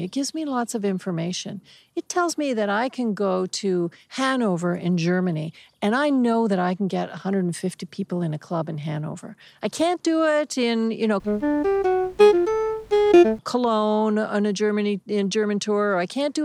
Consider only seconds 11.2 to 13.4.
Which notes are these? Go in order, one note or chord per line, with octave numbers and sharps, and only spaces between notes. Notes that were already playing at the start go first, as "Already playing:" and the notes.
G#3
D4
G4
F#4
G#4
F4
A4
G#4
F4
A3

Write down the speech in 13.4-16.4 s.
Cologne on a Germany in German tour, or I can't do